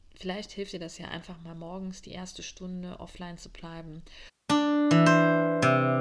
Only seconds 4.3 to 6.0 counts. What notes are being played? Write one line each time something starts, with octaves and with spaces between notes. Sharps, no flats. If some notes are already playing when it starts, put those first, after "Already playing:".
D4
E3
C5
C3